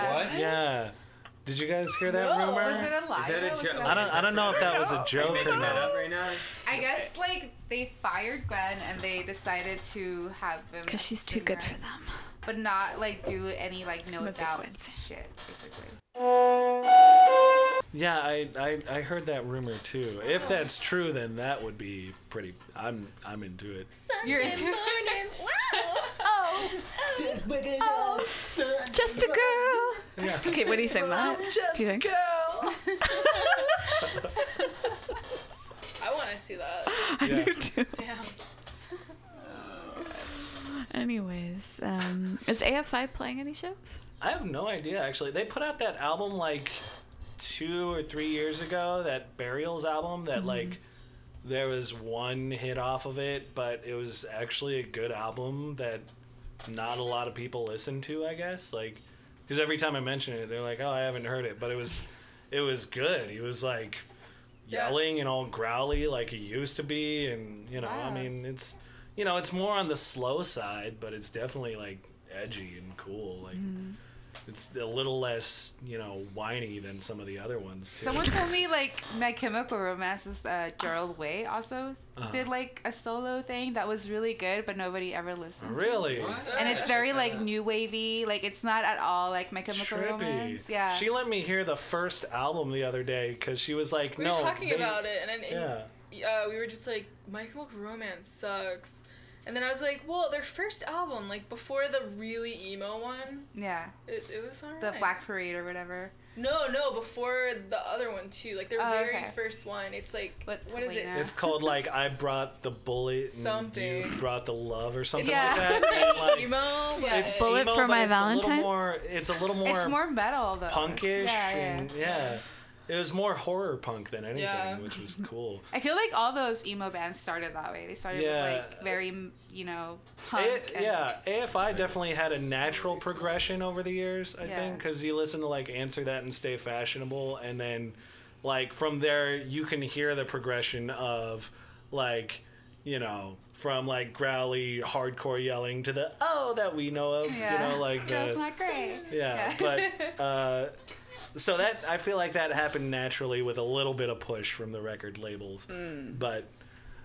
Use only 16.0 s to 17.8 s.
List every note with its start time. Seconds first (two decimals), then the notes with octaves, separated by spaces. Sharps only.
16.19 B3
16.85 F#5
17.30 C5